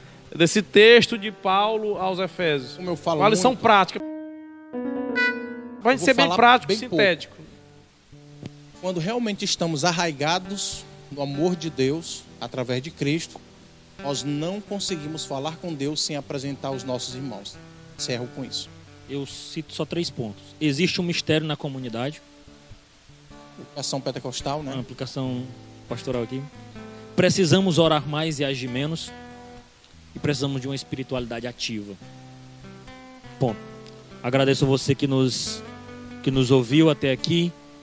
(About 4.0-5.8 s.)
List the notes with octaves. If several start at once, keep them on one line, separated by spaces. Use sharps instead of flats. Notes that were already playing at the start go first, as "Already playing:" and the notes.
Already playing: D#4
B3
C#4
B3
A#3
B3 B4